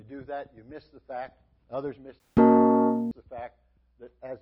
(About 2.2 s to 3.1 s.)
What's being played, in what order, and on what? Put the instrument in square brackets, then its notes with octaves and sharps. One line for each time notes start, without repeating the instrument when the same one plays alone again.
[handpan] A#3 [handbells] C#4 F#4 A#4 D#5 A5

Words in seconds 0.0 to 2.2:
you do that, you miss the fact Others miss